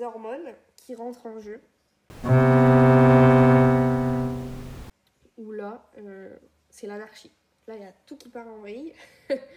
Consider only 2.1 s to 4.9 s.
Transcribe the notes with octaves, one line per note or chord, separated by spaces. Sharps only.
C3 B3